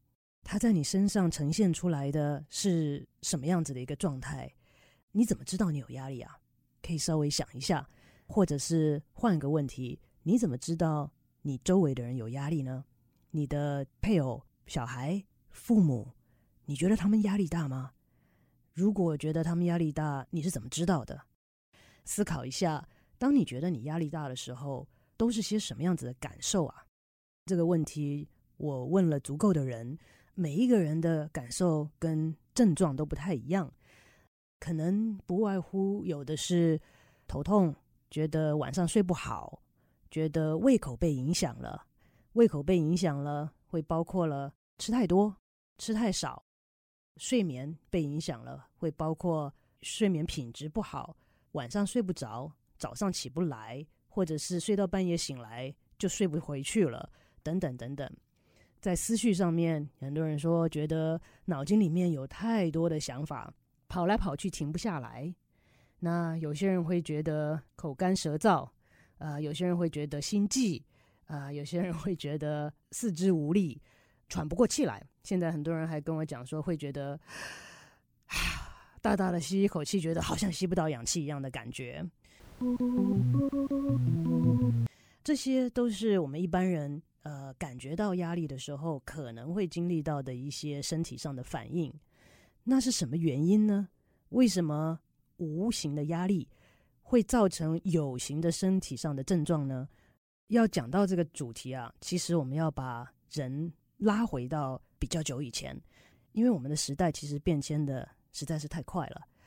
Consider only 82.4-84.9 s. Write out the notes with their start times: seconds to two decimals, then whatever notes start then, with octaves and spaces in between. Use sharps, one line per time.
82.61 B3
82.80 B3
82.98 G3
83.16 B2
83.34 C#4
83.53 C#4
83.71 C#4
83.89 B2
84.07 E3
84.25 B3
84.44 A#2
84.62 A#2